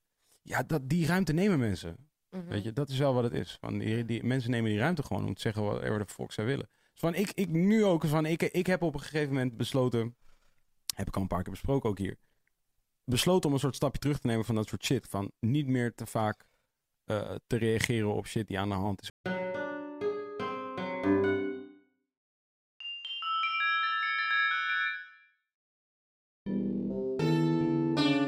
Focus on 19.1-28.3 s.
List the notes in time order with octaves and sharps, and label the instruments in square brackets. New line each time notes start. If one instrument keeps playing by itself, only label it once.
[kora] F#3
D4
G#4
C4
F#3
G2
F#5
[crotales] F7
G7
E6
D7
G#6
A6
C#7
A6
G#6
F#6
D7
[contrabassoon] E1 [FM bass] G3
[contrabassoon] C3
[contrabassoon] E2 [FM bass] D#3 [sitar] A4
[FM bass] D3
[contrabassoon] C#3 [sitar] D4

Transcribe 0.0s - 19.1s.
Ja, dat, die ruimte nemen mensen. Mhm. Weet je, dat is wel wat het is. Van die, die, mensen nemen die ruimte gewoon om te zeggen wat de fuck zij willen. Dus van, ik, ik nu ook van, ik, ik heb op een gegeven moment besloten, heb ik al een paar keer besproken ook hier, besloten om een soort stapje terug te nemen van dat soort shit. Van niet meer te vaak eh, te reageren op shit die aan de hand is.